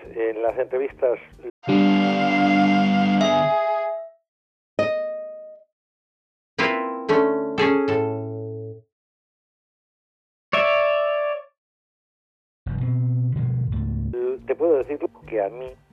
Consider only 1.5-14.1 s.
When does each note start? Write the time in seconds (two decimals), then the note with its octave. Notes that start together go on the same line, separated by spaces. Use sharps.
1.69 D3 G3 B3 D4 F5
3.21 G#4 E5
4.79 D#5
6.58 A#3 C4 E4 F4 B4
7.09 D3 A3 C#4
7.58 C#4 G#4 A4
7.88 A2 A4
10.53 C#5 D5 E5
12.66 F1 G2
12.81 B2 C4
13.35 B2 D3 F3 G#3
13.72 C#2 G#2 A3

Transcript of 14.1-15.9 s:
te puedo decir que a mí